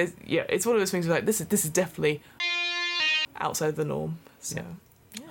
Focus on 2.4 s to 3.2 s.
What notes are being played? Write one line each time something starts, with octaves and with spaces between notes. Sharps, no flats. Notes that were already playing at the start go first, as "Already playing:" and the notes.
Already playing: F4
D#4